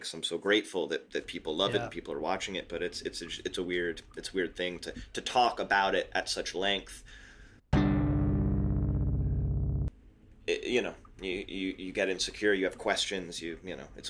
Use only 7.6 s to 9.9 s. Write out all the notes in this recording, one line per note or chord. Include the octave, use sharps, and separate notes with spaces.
G1 C2 G3 D4